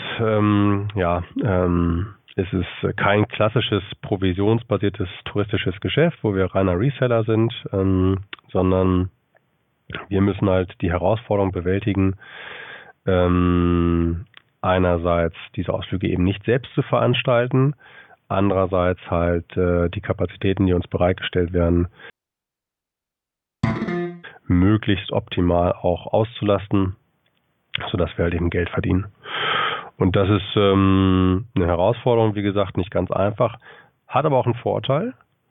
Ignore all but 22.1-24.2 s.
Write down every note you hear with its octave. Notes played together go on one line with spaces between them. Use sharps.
A2
F#3
E3
A3
F3